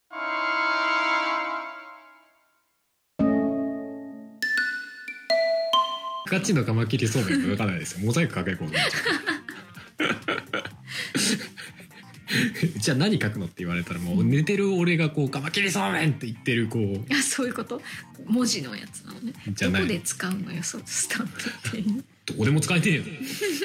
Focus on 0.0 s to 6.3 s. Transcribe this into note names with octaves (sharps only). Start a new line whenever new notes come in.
C#4 D#4 E4 F5 C6 C#6
A3 C#4 D#5
A6
F#6
D7
E5
C6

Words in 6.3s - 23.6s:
ガチのカマキリそうめんか書かないですよ。モザイクかけることになっちゃうじゃあ何書くのって言われたらもう寝てる俺がこうカマキリそうめんって言ってるこう。あそういうこと？文字のやつなのね。じゃない。どこで使うのよそうスタンプっていうどこでも使えてえよ。